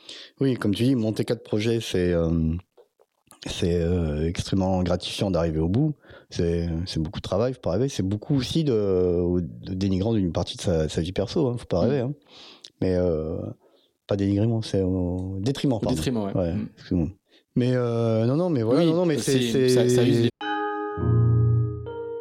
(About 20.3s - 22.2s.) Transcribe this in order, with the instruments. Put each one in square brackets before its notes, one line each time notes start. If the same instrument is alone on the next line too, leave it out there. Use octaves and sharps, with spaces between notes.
[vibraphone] D#4 G#4 [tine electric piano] G#5 F#6 G6
[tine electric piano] F2 A#2
A#4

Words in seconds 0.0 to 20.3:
oui, comme tu dis, monter quatre projets, c'est, euh, c'est euh, extrêmement gratifiant d'arriver au bout. C'est, c'est beaucoup de travail, faut pas rêver. C'est beaucoup aussi de, de dénigrant d'une partie de sa, sa vie perso. Hein, faut pas rêver. Hein. Mais euh, pas dénigrement, c'est au détriment. Au pardon. détriment, ouais. Ouais, Mm. Mais euh, non, non, mais voilà, Oui, non, non, mais c'est, ça, ça use les